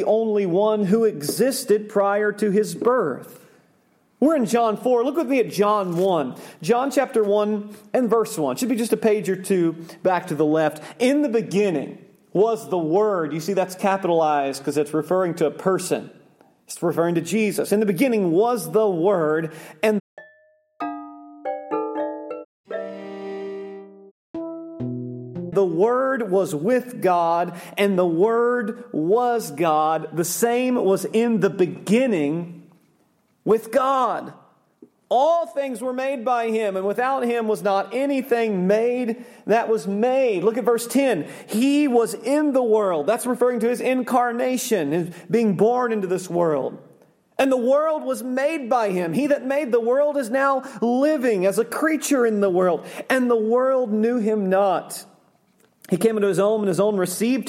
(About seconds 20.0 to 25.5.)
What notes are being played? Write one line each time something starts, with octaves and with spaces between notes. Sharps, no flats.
D#5
D4 F5 A#5 D#6
C5 D5 G5
D#4 A4 B4
D#4 D5 E5
B4
G3 D#4 G4 A#4 D5 E5
E4
B2
F3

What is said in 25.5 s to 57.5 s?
the Word was with God, and the Word was God. The same was in the beginning with God. All things were made by him, and without him was not anything made that was made. Look at verse 10. He was in the world. That's referring to his incarnation, his being born into this world. And the world was made by him. He that made the world is now living as a creature in the world, and the world knew him not. He came into his own, and his own received